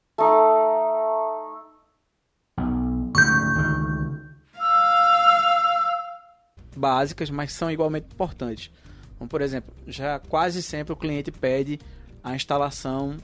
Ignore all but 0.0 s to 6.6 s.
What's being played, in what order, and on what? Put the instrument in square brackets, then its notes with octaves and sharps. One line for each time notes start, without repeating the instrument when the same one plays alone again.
[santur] A3 D#4
[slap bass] B1
[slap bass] D2 G#2 C#3 [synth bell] C#6 G6
[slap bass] C#2 D3 D#3
[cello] F5 [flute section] E6